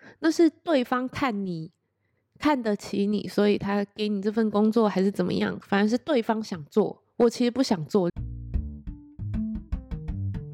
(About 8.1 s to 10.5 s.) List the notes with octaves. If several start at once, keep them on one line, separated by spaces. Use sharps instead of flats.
A#1
D2
D4
G#2
A3
E4
C4
D#3
G2
D3